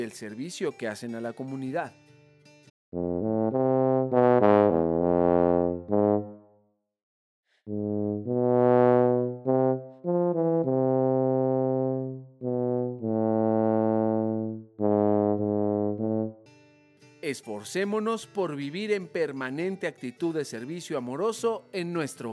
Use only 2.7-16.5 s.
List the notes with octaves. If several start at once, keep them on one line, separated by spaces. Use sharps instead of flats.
F2
A2
C3
B2
G#2
E2
F2
G#2
G#2
B2
C3
F3
E3
C3
B2
A2
G#2
G#2
A2